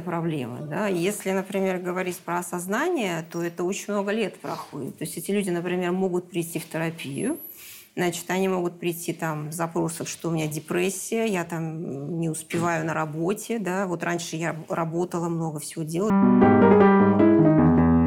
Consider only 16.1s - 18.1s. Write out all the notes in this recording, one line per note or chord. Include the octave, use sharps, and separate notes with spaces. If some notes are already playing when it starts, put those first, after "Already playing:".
Already playing: G3
B2
G#2 G4
G3 A#4
G#4
G3 G4
G#2
G#3 E4
D#3
D#4
E2
E2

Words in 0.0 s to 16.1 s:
проблемы. Да? Если, например, говорить про осознание, то это очень много лет проходит. То есть эти люди, например, могут прийти в терапию, Значит, они могут прийти там с запросом, что у меня депрессия, я там не успеваю на работе, да, вот раньше я работала, много всего делала,